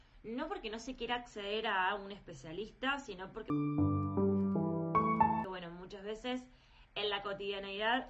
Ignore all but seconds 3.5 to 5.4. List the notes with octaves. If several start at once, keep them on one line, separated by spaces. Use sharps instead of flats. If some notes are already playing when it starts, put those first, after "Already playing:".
Already playing: D3 D6
G2
G3
E3
A3 C#6
A5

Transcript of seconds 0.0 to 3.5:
no porque no se quiera acceder a un especialista, sino porque,